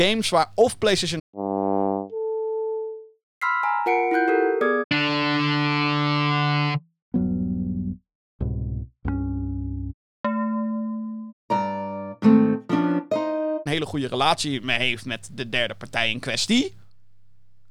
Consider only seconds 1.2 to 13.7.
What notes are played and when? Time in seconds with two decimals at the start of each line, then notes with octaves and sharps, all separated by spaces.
1.36 G2
2.12 A4
3.41 B5 C6 E6 F6 B6 C7
3.63 G#5 A#5
3.86 F4 A#4 F#5 C#7 D7
4.11 E4 F4 F#5 F#6 G6
4.28 G4 A4 A#4
4.61 B3 G#4 D5 D6 D#6 G#6
4.91 D3 D4
7.14 D#1 G2 F#3 B3
8.40 C2 G#2 B2
9.05 C2 G2 G3 C#4
10.24 A3
11.50 G2 D5 A#5
12.22 G#2 D#3 A3 C4
12.69 F3 B3 C#4 D4
13.11 D#4 C5 D#5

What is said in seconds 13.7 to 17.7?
een hele goede relatie mee heeft met de derde partij in kwestie.